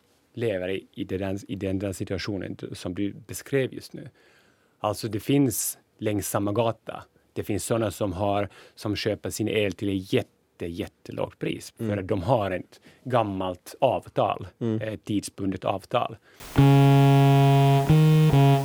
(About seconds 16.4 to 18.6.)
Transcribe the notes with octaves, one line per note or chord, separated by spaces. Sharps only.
C#3
D#3
C#3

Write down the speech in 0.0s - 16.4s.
lever i, i, den, i den situationen som du beskrev just nu. Alltså det finns längs samma gata. Det finns sådana som, har, som köper sin el till ett jätte, jättelågt pris. Mm. För de har ett gammalt avtal, mm. ett tidsbundet avtal.